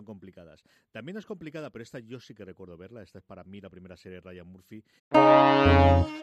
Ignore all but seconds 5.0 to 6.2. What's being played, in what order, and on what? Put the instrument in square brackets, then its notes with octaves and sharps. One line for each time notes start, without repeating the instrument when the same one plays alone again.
[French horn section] C#3 [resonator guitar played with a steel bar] D#4
[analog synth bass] F2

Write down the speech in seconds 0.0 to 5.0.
complicadas. También es complicada, pero esta yo sí que recuerdo verla. Esta es para mí la primera serie de Ryan Murphy,